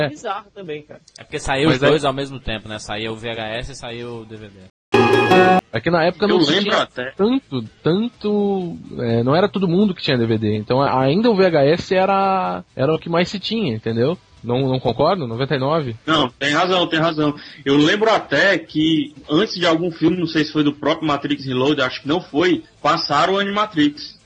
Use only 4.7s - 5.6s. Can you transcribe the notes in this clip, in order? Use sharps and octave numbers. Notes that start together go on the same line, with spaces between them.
A#2 G#4
G#4
F#3 F#4